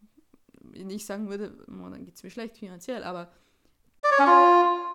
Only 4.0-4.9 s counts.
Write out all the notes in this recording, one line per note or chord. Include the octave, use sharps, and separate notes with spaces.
D5
C#5
C#4
F4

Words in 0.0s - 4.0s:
wenn ich sagen würde, dann geht es mir schlecht finanziell, aber